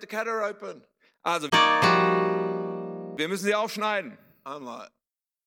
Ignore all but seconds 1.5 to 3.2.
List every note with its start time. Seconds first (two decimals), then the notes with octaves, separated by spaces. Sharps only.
1.52 A#3 D#4 C#5 D5
1.82 F3 G3 F#4